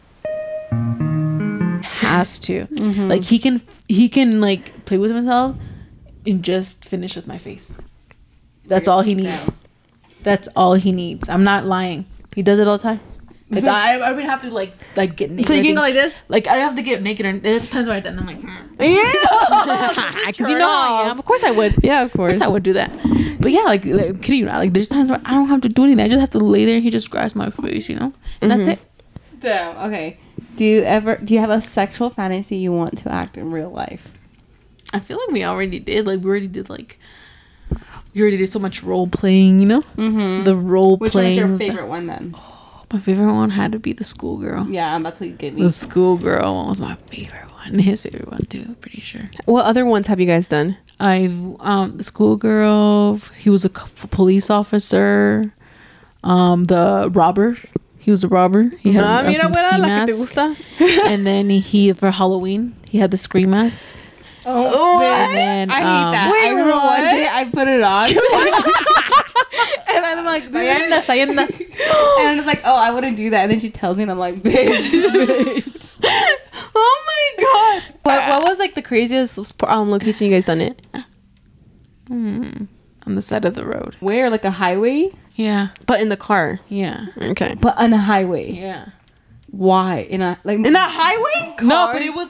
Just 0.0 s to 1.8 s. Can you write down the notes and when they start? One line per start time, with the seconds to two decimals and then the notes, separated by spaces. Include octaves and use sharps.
0.25 D#5
0.72 A#2
1.00 D#3
1.40 G#3
1.61 F3